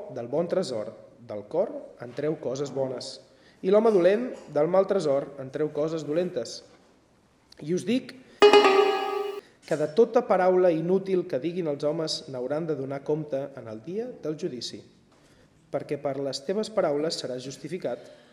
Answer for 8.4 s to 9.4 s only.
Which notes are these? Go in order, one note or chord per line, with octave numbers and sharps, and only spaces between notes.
G#4
G#4
G4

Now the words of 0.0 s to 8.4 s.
del bon tresor, del cor, en treu coses bones. I l'home dolent, del mal tresor, en treu coses dolentes. I us dic